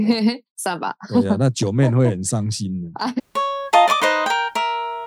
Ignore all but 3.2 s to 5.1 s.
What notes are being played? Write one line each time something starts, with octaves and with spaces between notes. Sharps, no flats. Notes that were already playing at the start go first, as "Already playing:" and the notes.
C#5
F4 D#5 A5 A#5
D5 D#5 C#6 D6
D#4 B4 C5 D#5
A#4 G5
A#4 E5